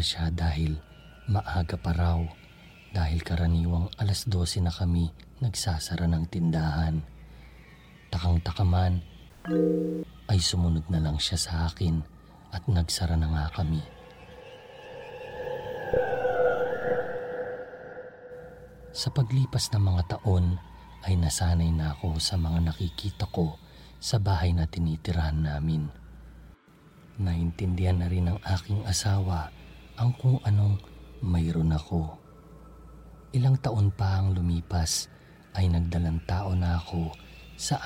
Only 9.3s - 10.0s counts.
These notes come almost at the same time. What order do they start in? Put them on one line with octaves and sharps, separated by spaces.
F3 D#4 B4 G4 A#4